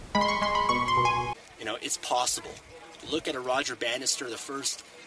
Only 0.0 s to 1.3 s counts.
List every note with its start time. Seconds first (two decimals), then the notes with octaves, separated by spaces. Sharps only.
0.15 G#3 B5
0.21 C6
0.28 C#6
0.42 G#3 C6
0.55 B5
0.69 B2 C#6
0.88 C6
0.97 B2
1.05 G#5